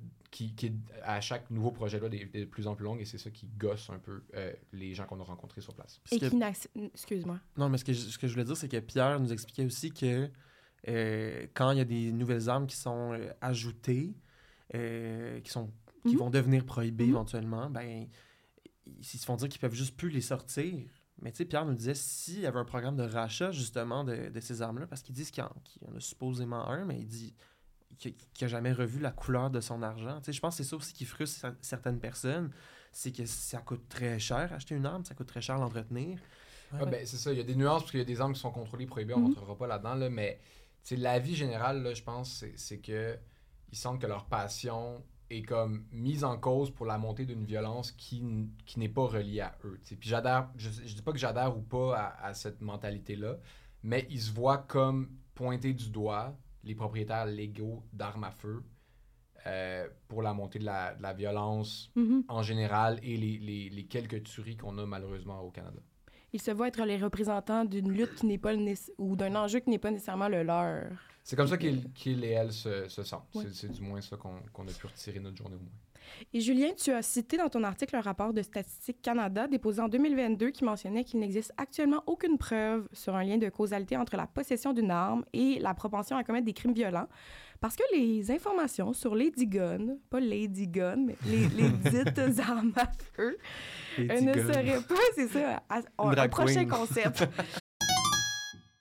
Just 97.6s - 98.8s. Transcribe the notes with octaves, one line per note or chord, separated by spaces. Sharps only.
G#5
F#5
C6
D6
G#5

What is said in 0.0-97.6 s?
qui, qui est à chaque nouveau projet là de, de plus en plus longue et c'est ça qui gosse un peu euh, les gens qu'on a rencontrés sur place. Et qui Excuse-moi. Non, mais ce que, je, ce que je voulais dire, c'est que Pierre nous expliquait aussi que euh, quand il y a des nouvelles armes qui sont ajoutées, euh, qui sont qui Mhm. vont devenir prohibés Mhm. éventuellement, ben, ils se font dire qu'ils peuvent juste plus les sortir. Mais tu sais, Pierre nous disait, s'il y avait un programme de rachat, justement, de, de ces armes-là, parce qu'ils disent qu'il y, en- qu'il y en a supposément un, mais il dit qu'il n'a jamais revu la couleur de son argent. Tu sais, je pense que c'est ça aussi qui frustre cer- certaines personnes, c'est que ça coûte très cher acheter une arme, ça coûte très cher l'entretenir. Ah, ben, c'est ça, il y a des nuances parce qu'il y a des armes qui sont contrôlées, prohibées, on ne rentrera pas là-dedans, là, mais c'est la vie générale, là, je pense, c'est- c'est que ils sentent que leur passion est comme mise en cause pour la montée d'une violence qui, qui n'est pas reliée à eux. tu sais. Puis j'adhère, je, je dis pas que j'adhère ou pas à, à cette mentalité-là, mais ils se voient comme pointer du doigt les propriétaires légaux d'armes à feu euh, pour la montée de la, de la violence Mhm. en général et les, les- les quelques tueries qu'on a malheureusement au Canada. Ils se voient être les représentants d'une lutte qui n'est pas le ou d'un enjeu qui n'est pas nécessairement le leur. C'est comme ça qu'ils qu'ils et elles se, se sentent. Ouais. C'est- du moins ça qu'on qu'on a pu retirer notre journée au moins. Et Julien, tu as cité dans ton article un rapport de Statistique Canada déposé en 2022 qui mentionnait qu'il n'existe actuellement aucune preuve sur un lien de causalité entre la possession d'une arme et la propension à commettre des crimes violents. Parce que les informations sur les Gun, pas Lady Gun, mais les, les dites armes à feu, euh, ne seraient pas, c'est ça, à- un, prochain concept.